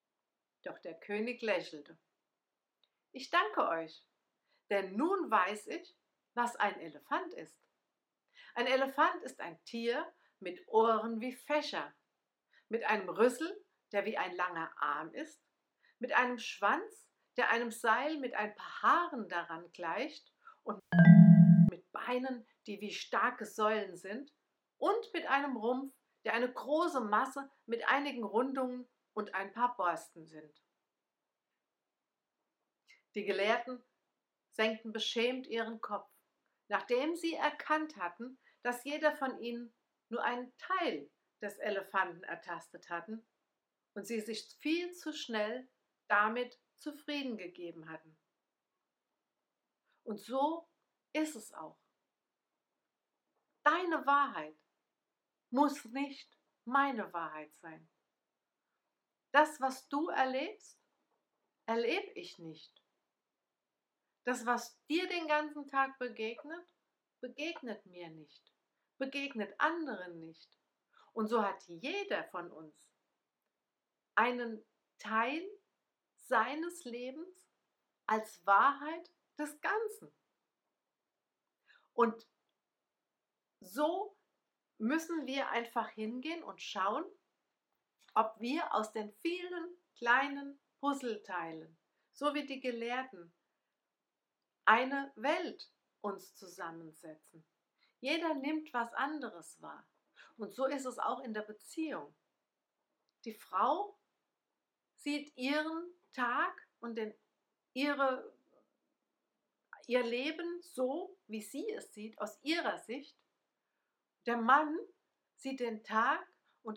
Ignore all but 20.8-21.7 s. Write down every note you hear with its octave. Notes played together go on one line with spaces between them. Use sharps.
F3
E3
G#3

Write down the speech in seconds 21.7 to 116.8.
mit Beinen, die wie starke Säulen sind, und mit einem Rumpf, der eine große Masse mit einigen Rundungen und ein paar Borsten sind. Die Gelehrten senkten beschämt ihren Kopf nachdem sie erkannt hatten, dass jeder von ihnen nur einen Teil des Elefanten ertastet hatten und sie sich viel zu schnell damit zufrieden gegeben hatten. Und so ist es auch. Deine Wahrheit muss nicht meine Wahrheit sein. Das, was du erlebst, erlebe ich nicht. Das, was dir den ganzen Tag begegnet, begegnet mir nicht, begegnet anderen nicht. Und so hat jeder von uns einen Teil seines Lebens als Wahrheit des Ganzen. Und so müssen wir einfach hingehen und schauen, ob wir aus den vielen kleinen Puzzleteilen, so wie die Gelehrten, eine Welt uns zusammensetzen. Jeder nimmt was anderes wahr. Und so ist es auch in der Beziehung. Die Frau sieht ihren Tag und den, ihre, ihr Leben so, wie sie es sieht, aus ihrer Sicht. Der Mann sieht den Tag und